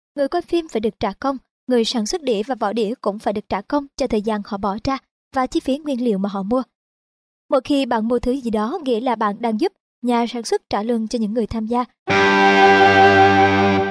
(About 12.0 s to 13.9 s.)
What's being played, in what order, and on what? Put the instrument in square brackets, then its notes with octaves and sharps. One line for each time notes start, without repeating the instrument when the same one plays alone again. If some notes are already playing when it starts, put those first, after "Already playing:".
[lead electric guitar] G2 [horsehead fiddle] G4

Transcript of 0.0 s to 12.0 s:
người quay phim phải được trả công, người sản xuất đĩa và vỏ đĩa cũng phải được trả công cho thời gian họ bỏ ra và chi phí nguyên liệu mà họ mua. mỗi khi bạn mua thứ gì đó nghĩa là bạn đang giúp nhà sản xuất trả lương cho những người tham gia